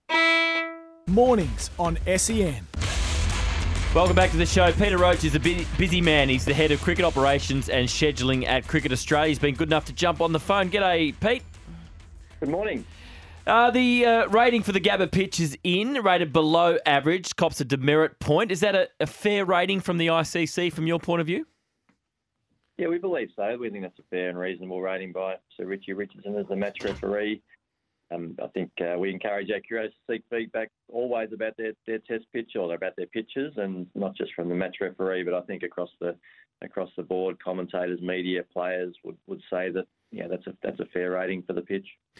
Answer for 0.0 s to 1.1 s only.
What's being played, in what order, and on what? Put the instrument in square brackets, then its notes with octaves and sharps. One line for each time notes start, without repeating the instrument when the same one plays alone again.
[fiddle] E4